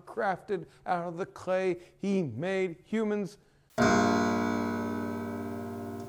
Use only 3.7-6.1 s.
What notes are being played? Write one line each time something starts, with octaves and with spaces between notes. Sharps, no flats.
A#1 G2